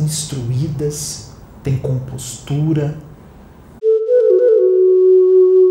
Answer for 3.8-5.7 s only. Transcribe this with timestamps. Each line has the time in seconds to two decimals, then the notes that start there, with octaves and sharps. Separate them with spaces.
3.83 A4
4.08 B4
4.20 A4
4.30 F#4
4.39 B4
4.49 A4
4.58 F#4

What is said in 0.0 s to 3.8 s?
instruídas, têm compostura,